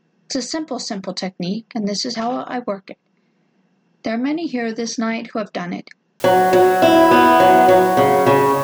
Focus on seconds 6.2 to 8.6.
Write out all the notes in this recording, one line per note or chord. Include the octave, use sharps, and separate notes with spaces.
F#3
F#3
E4
B3
F#3
F#3
C#3
C#3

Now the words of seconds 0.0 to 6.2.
It's a simple, simple technique, and this is how I work it. There are many here this night who have done it,